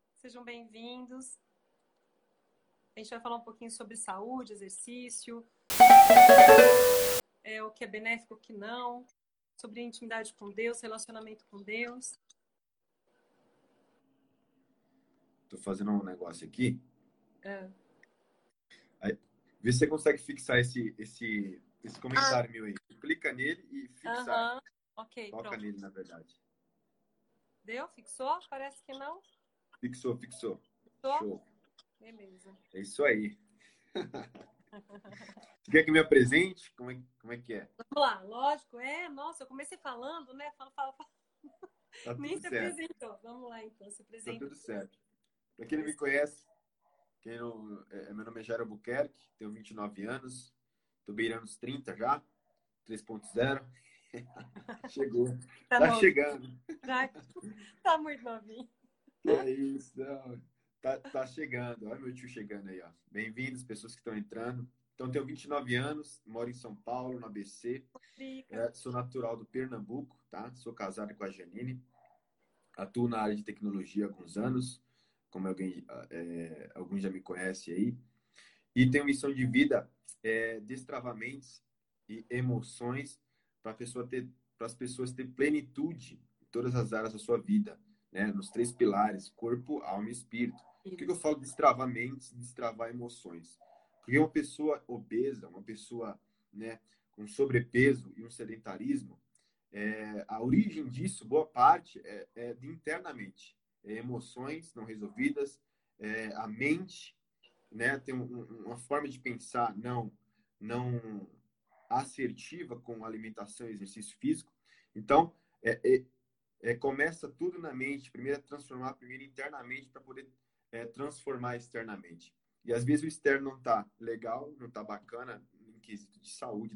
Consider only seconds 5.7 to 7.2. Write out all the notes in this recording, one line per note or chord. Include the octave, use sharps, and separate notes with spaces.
F#5
E5 G5
E5
D5 F#5
C#5 E5
D5 F#5
A4 C#5
B4 D5